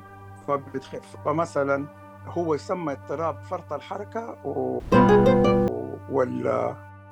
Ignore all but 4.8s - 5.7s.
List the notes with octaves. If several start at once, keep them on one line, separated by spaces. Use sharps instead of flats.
B2 G3 B3 F4 C5
G#4
C5
D5